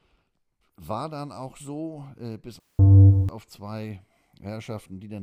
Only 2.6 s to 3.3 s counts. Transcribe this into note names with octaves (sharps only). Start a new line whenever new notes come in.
G2